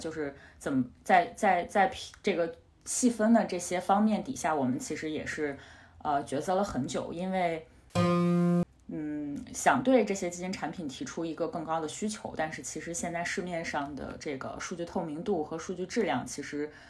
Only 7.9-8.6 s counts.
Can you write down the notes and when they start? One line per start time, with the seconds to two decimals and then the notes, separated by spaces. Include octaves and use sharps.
7.95 F3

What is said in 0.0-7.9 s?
就是怎么在在在这个细分的这些方面底下，我们其实也是呃抉择了很久，因为